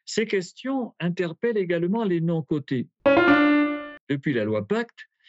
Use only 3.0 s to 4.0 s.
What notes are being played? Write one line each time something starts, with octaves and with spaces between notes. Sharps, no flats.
C#4
F4
D4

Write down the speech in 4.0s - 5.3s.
Depuis la loi Pacte,